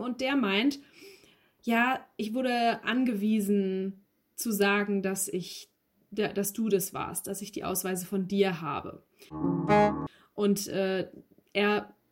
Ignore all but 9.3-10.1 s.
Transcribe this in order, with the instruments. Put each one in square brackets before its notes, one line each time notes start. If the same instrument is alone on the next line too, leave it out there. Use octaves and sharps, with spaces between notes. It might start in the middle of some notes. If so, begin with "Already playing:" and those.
Already playing: [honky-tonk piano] D#2
C#3 F3
[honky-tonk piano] D#2 [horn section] G#3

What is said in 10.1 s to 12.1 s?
Und äh, er